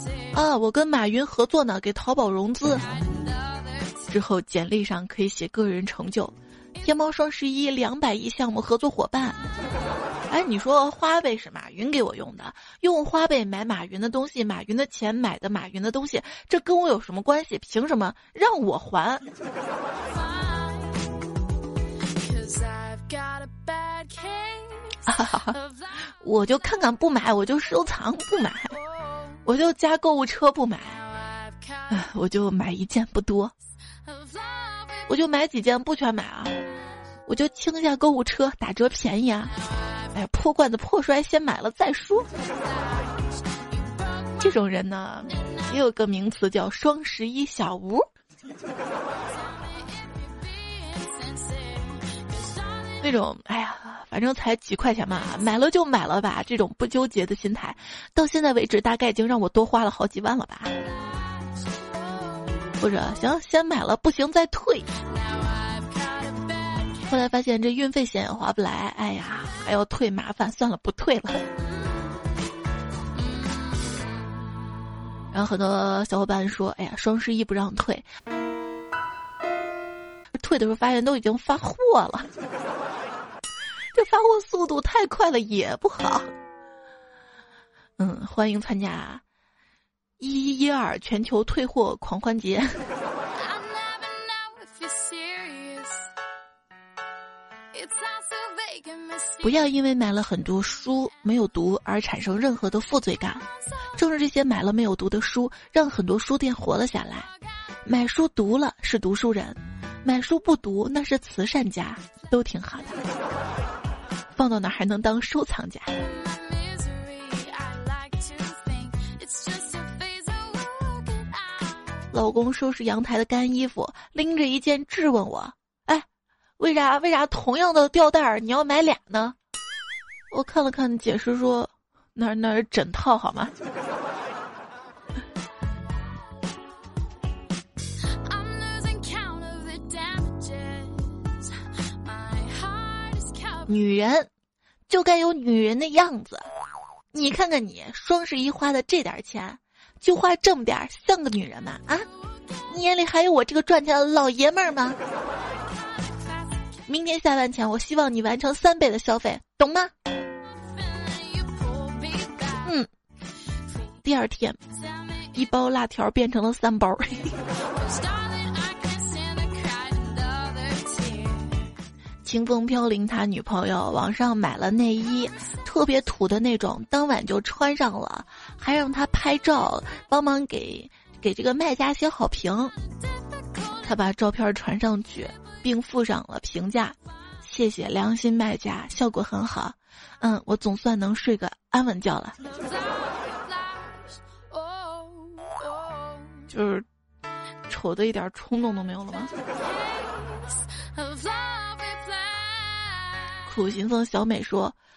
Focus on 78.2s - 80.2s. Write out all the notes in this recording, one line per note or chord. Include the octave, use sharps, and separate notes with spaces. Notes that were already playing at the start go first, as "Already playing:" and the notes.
A#3 E4
B5 E6 F#6
F4 D#5 E5